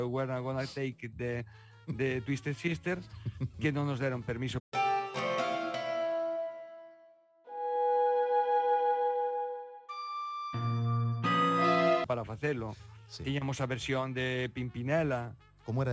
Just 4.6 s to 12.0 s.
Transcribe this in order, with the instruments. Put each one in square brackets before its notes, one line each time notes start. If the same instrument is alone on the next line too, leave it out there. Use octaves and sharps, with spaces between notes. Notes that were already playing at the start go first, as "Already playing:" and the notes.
[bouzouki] G4 A4
F3 F#3 A3 C5
E4 F5
E4
[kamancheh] B4 G#5
[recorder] D6
[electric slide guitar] A#2
[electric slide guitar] F3 C#4 B4 [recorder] D#6
[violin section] F4 E5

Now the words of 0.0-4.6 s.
o We're Gonna Take It de, de Twisted Sister, que non nos deron permiso